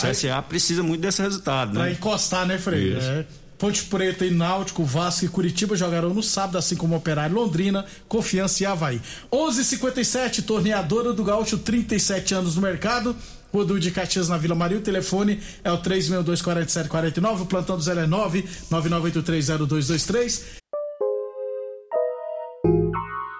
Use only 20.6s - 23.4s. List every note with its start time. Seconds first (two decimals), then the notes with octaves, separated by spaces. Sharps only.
20.73 D5
21.01 G#4 C5
21.91 B4 D#5 E5 A#5
22.64 A1 G#2 E3 F4 F#4 G#4
22.93 A#5 C6 C#6 D#6 E6 F#6